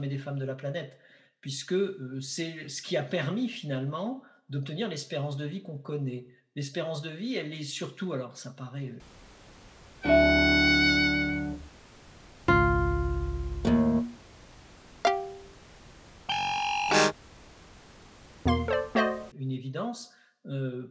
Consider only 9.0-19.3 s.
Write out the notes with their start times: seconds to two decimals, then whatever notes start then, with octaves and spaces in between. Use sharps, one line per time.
10.04 D2 D3 F#3 E5 F#5
12.48 G#1 C#2 F4
13.65 D#2 A2
15.05 G4 F5
16.29 G5 G#5
16.91 D#3 G3 G#3 F#4
18.45 E2 B2 A#3 C6
18.68 A4 C5 D5
18.95 A3 F#4 C5 D5 D#5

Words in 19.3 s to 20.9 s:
une évidence, euh,